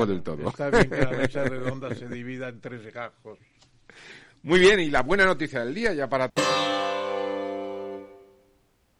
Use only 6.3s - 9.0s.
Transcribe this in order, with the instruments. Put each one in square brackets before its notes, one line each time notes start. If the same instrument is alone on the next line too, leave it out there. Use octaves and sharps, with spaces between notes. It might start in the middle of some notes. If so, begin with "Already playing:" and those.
[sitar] G2 D4 C5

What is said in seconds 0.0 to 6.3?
del todo. Está bien que la mesa redonda se divida en tres gajos. Muy bien, y la buena noticia del día, ya para